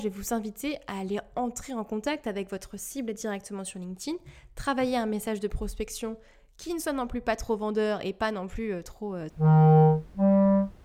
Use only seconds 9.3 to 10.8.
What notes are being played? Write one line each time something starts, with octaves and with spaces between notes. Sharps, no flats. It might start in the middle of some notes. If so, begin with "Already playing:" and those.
D#3
G3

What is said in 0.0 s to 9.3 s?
vais vous inviter à aller entrer en contact avec votre cible directement sur LinkedIn, travailler un message de prospection qui ne soit non plus pas trop vendeur et pas non plus euh, trop euh,